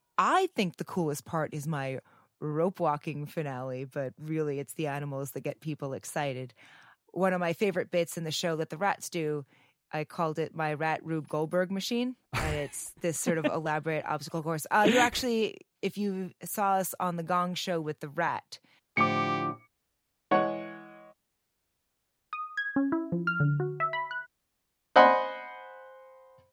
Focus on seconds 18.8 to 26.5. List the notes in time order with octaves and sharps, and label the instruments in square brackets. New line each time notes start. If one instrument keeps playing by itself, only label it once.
[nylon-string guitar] A2 D3 F3 [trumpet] G4 [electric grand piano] D6 C#7
[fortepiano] E3 G#3 C#5 F#5 C#6
[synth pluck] D#6
G#6
C#4
E4
F3
F6
D3
F#4
E5
B5
F#6
[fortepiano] C5 D#5 F#5 G#5 B5 C6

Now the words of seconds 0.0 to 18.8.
I think the coolest part is my rope walking finale, but really it's the animals that get people excited. One of my favorite bits in the show that the rats do, I called it my Rat Rube Goldberg machine. And it's this sort of elaborate obstacle course. Uh, you actually, if you saw us on the Gong Show with the rat,